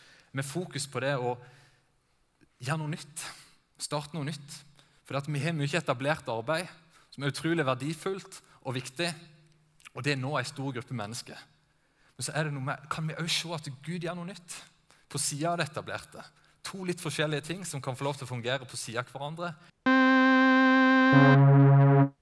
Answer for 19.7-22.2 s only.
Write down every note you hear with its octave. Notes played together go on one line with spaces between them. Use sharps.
C4
C#3